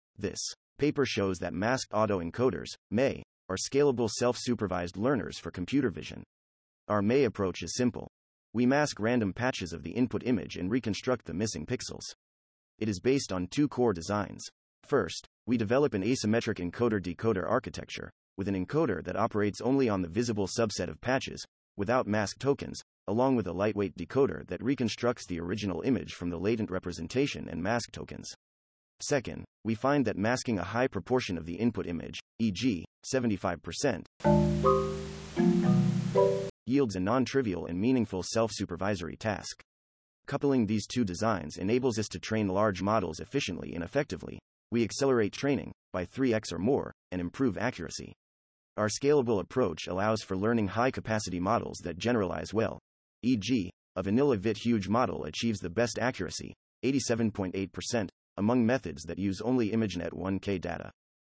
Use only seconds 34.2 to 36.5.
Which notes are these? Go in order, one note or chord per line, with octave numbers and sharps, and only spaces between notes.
D2 D#3 G#3 F4 D5 A5
G4 C5 C6 C#6 D#6
F3 F#3 A3 B3 F4
B2 D#3 F#3 G3
G4 B4 C#5 D5 B5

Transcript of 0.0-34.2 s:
This paper shows that masked autoencoders, MAE, are scalable self supervised learners for computer vision. Our MAE approach is simple. We mask random patches of the input image and reconstruct the missing pixels. It is based on two core designs. First, we develop an asymmetric encoder decoder architecture, with an encoder that operates only on the visible subset of patches, without mask tokens, along with a lightweight decoder that reconstructs the original image from the latent representation and mask tokens. Second, we find that masking a high proportion of the input image, e.g., 75%,